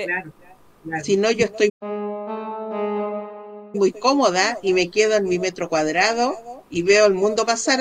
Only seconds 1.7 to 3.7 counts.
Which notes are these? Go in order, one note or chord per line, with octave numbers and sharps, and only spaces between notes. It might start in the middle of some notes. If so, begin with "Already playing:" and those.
G#3
A3
G#3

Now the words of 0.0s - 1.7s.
Claro, claro. Si no, yo estoy